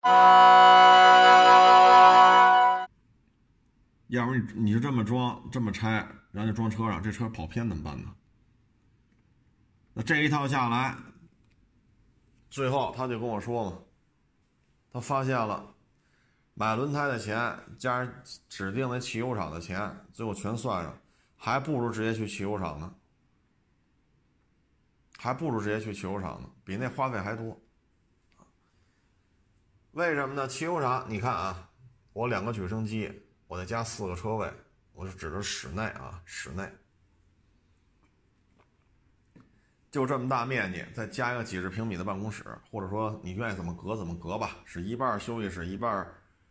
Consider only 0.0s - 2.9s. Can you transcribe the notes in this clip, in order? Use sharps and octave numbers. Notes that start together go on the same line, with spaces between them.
F#3 F#5 B5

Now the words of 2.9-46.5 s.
要不你你就这么装这么拆，然后就装车上，这车跑偏怎么办呢？那这一套下来，最后他就跟我说嘛，他发现了买轮胎的钱加上指定的汽油厂的钱，最后全算上，还不如直接去汽油厂呢，还不如直接去汽油厂呢，比那花费还多。为什么呢？汽油厂，你看啊，我两个举升机，我再加四个车位，我就指着室内啊，室内就这么大面积，再加一个几十平米的办公室，或者说你愿意怎么隔怎么隔吧，是一半休息室，一半